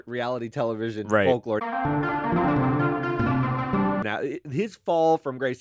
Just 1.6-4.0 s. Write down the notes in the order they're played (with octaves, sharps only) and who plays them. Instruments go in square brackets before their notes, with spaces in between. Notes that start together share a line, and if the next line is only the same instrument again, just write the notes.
[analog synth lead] A#3
C4
[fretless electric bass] D3 [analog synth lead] D4
[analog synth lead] F4
D4
A#3
[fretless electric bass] F3 [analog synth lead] C4
[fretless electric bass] D3 [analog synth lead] D4
[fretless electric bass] C3
[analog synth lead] C4
[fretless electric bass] D3
[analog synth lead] F4
F4
[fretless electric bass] A#2 [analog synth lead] F4
[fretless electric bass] C3 [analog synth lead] D4
[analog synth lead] C4
C4
[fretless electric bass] G3 [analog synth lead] D4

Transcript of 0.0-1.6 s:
reality television Right. folklore.